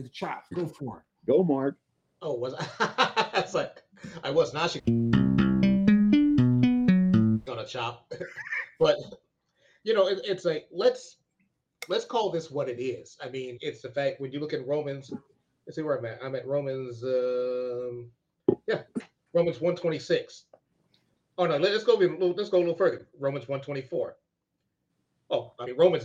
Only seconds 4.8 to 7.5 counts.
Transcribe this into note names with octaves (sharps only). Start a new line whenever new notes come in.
A#2
C2
C2
G3
G#3
D4
B2
B3
F#3
A2